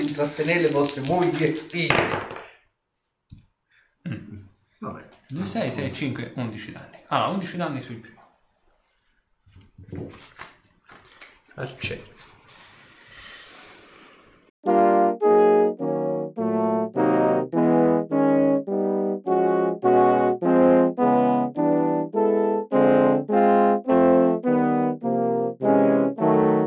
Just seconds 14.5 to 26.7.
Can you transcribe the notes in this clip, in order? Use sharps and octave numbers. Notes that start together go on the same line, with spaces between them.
G3 A#3 D4 F4
F#3 A#3 D#4 G#4
D#3 F#3 A#3 C#4
A#2 F#3 A3
C3 D#3 F#3 A#3 D#4
E3 G#3 B3
D#3 G#3 C#4
G3 B3 D#4
F3 G#3 C#4 F#4
B2 G#3 C#4 F#4
F3 G#3 C4
C#3 E3 G#3 B3
E3 G3 B3 D4
G#3 B3 E4 A4
D3 F3 G#3 C4
G#3 C4 F4
F3 A3 C4
D#3 G3 B3
C3 F3 A#3
C3 E3 G#3 C#4
D#3 F#3 A3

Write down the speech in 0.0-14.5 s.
di intrattenere le vostre mogli e figli. Vabbè. 2, 6, 6, 5, 11 danni. Allora, 11 danni sul primo. Arciere.